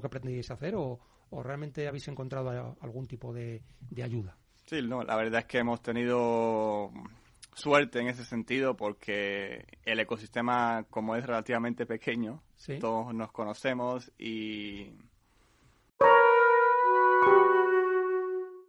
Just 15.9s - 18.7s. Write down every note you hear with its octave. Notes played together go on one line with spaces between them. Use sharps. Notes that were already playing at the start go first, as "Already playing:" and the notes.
A#4 B4 C#5 A#5
F#4
G4 C#6